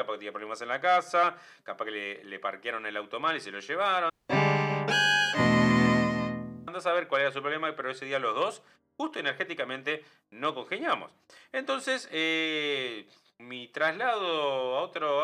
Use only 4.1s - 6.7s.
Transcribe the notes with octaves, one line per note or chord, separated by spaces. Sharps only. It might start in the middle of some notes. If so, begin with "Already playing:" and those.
D3 G3 G#3
G#5 F#6 G6
E2 B2 A3 D4 D#5 C6